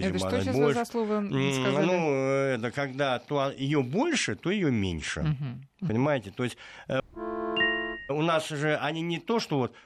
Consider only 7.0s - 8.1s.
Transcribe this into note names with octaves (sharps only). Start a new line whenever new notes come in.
A3 E4 F4
A#6 F7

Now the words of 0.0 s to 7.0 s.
это зима. что сейчас больше... за слово сказали? Ну, это когда то ее больше, то ее меньше. Угу. Понимаете? То есть э,